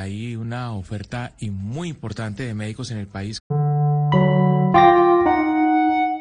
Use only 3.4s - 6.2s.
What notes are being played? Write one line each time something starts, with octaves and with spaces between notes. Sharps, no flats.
D3
F#3 B5
F4 G5 D6 A#6
D#4 F#5